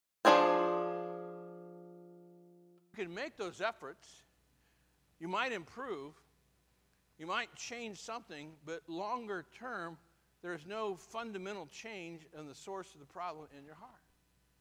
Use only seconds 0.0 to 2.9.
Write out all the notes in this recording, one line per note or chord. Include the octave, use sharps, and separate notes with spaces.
F3 B3 D4 G#4 C5